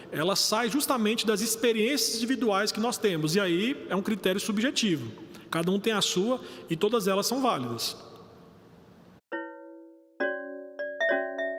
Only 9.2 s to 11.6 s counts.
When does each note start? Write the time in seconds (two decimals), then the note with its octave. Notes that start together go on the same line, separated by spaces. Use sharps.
9.32 E4 B4 C#5
10.20 C#4 F#4 C#5 D5
10.79 D5
11.01 E5
11.09 C#4 F#4 C#5 D5
11.38 E5